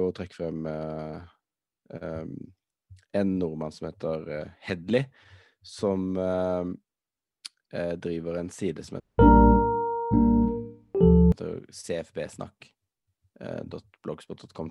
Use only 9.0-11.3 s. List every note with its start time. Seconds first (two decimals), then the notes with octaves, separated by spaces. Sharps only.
9.18 A#1 A2 G3 A#3 D4 A#4
10.10 A#1 A2 G3 A#3 D4
10.95 G4
11.00 D2 C3 F3 A4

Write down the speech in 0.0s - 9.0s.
jo trekke frem eh, eh, en nordmann som heter eh, Hedley, som eh, driver en side som